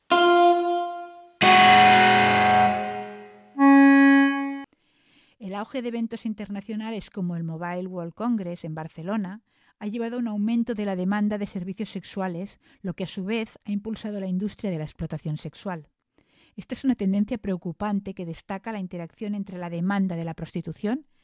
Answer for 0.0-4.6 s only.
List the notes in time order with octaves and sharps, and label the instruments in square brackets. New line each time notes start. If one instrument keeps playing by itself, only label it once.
[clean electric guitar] F4
[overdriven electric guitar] G#3 F#4
[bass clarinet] C#4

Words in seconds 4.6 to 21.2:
El auge de eventos internacionales como el Mobile World Congress en Barcelona ha llevado a un aumento de la demanda de servicios sexuales, lo que a su vez ha impulsado la industria de la explotación sexual. Esta es una tendencia preocupante que destaca la interacción entre la demanda de la prostitución